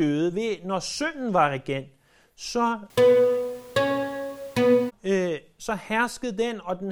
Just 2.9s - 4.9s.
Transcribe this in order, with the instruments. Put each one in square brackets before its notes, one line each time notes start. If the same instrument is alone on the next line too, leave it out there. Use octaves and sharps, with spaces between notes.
[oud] B3
C#4
B3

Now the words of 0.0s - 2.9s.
døde, ved når synden var regent, så,